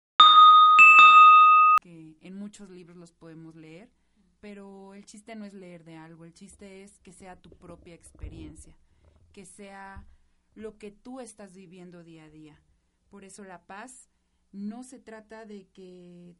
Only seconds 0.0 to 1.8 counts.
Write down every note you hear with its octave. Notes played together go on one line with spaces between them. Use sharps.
D#6
E7
D#6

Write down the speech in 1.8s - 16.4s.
que en muchos libros los podemos leer, pero el chiste no es leer de algo, el chiste es que sea tu propia experiencia, que sea lo que tú estás viviendo día a día. Por eso la paz no se trata de que